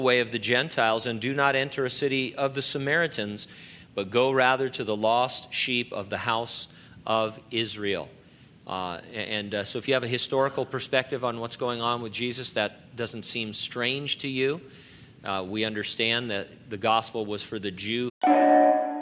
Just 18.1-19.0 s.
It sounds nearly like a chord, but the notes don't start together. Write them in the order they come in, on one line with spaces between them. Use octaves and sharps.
F#5 D4 C#5 D#5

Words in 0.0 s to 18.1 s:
way of the Gentiles and do not enter a city of the Samaritans, but go rather to the lost sheep of the house of Israel. Uh, and uh, so, if you have a historical perspective on what's going on with Jesus, that doesn't seem strange to you. Uh, we understand that the gospel was for the Jew